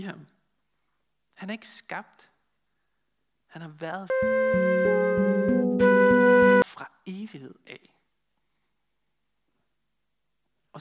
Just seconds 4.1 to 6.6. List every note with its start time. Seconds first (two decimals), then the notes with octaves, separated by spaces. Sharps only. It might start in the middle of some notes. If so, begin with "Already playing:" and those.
Already playing: C5
4.22 A3
4.54 F#3
4.85 G#4
5.18 G3
5.48 B3
5.80 G3 B4
6.11 B3
6.42 G3